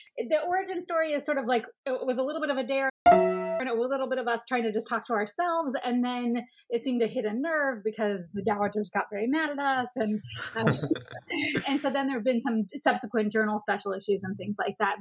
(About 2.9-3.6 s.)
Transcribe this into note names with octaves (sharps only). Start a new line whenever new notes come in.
F5
F#3 E5